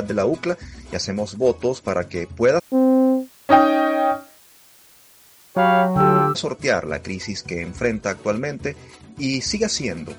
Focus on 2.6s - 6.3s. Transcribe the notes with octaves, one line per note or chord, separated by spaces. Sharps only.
C4
C#4 D#4 D#5 G5
F#3 G4 C#5 F5 B5
D3 F4 G4 A4 G5 E6